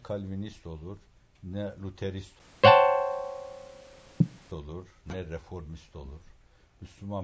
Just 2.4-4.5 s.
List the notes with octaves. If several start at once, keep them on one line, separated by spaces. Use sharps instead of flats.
C5 C#5 F#5 G5 A5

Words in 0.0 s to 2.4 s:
Kalvinist olur, ne Luterist